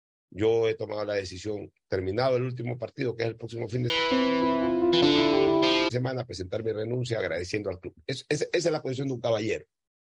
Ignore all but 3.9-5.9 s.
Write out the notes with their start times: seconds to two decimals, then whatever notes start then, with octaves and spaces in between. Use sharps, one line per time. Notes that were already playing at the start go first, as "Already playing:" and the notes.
Already playing: E3
4.11 C4
4.42 E4
4.61 F4
4.82 F4
4.93 E3
5.02 D3 D4
5.18 E4
5.33 G4
5.47 E4
5.63 F3